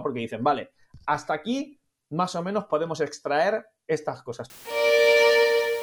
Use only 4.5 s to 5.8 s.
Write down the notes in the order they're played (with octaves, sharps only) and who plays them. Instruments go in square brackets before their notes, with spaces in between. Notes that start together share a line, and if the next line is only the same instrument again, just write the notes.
[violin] A#4 D5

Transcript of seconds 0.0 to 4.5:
porque dicen, vale, hasta aquí más o menos podemos extraer estas cosas.